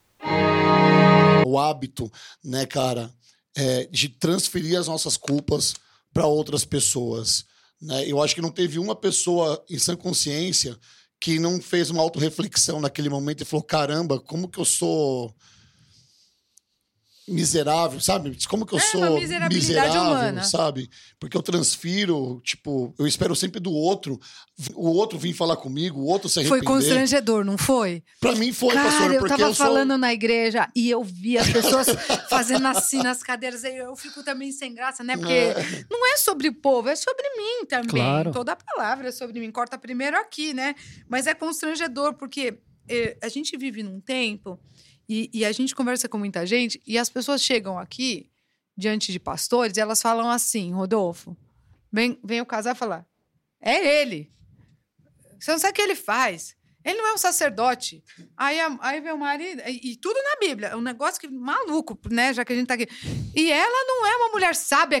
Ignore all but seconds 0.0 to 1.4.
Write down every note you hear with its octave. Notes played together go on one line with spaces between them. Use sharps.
F#2 D#3 F#3 D#4 G#4